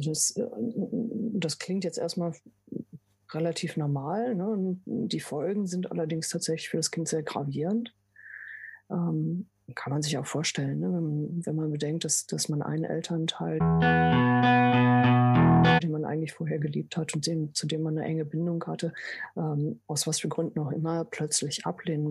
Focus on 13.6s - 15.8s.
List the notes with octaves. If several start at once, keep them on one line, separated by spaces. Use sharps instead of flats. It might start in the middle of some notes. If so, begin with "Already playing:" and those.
Already playing: E2
B3
B2
B3
B2
B2
E2
B3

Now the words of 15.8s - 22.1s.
den man eigentlich vorher geliebt hat und den, zu dem man eine enge Bindung hatte, ähm, aus was für Gründen auch immer plötzlich ablehnen